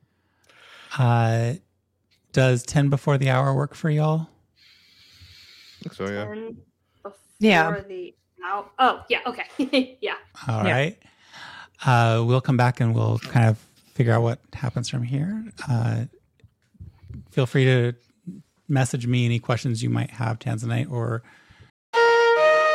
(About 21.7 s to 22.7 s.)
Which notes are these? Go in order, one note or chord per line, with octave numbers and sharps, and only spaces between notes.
A#4
D#5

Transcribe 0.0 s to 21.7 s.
Uh, does 10 before the hour work for y'all? So yeah. And before Yeah. the oh, oh yeah, okay. yeah. All Yeah. right. Uh, we'll come back and we'll kind of figure out what happens from here. Uh, feel free to message me any questions you might have, Tanzanite or